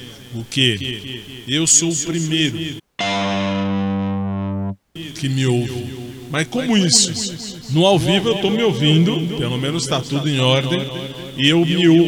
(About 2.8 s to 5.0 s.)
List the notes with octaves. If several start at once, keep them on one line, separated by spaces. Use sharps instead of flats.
G2 F5